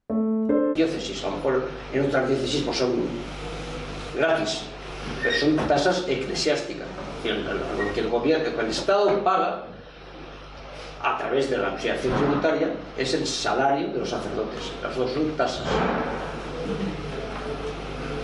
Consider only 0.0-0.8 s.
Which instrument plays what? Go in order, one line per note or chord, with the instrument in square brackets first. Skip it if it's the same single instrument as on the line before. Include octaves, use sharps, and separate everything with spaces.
[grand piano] A3
D4 A4 C5